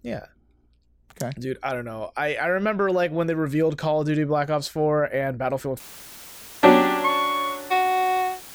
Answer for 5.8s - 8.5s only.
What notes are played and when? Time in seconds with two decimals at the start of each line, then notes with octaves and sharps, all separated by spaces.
6.63 F#3 C#4 D4 G4
7.05 C#6
7.71 F#4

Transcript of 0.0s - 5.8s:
Yeah. Okay. Dude, I don't know. I, I remember like when they revealed Call of Duty Black Ops 4 and Battlefield